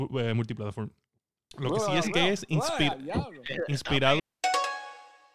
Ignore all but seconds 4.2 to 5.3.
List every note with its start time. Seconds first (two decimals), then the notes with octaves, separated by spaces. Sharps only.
4.44 F#5
4.54 C#5
4.64 G#5